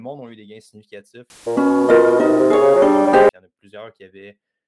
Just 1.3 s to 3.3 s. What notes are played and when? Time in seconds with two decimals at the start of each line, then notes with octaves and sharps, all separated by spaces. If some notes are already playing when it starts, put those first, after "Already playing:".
1.47 A#2
1.56 B2 C#4
1.89 F4 A#4 D#5
2.20 C3 D#4
2.40 C3
2.50 G#4 C#5
2.61 C#3
2.75 F#3
2.82 G3 D4
3.07 G3
3.13 G#3 G4 C5